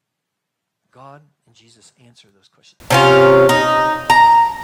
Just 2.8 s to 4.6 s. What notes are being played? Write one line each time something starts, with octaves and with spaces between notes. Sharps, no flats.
C3 C#4 F4
D#4
A#5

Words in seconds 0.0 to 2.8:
God and Jesus answer those questions.